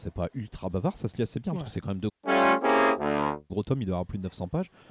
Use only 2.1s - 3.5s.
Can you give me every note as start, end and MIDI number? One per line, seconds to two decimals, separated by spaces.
2.26 2.53 55
2.26 2.53 57
2.26 2.53 61
2.26 2.53 65
2.61 2.91 58
2.61 2.91 60
2.61 2.91 61
2.61 2.91 64
2.61 2.91 67
2.61 2.91 68
2.98 3.30 38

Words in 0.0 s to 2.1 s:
C'est pas ultra bavard, ça se lit assez bien parce que c'est quand même deux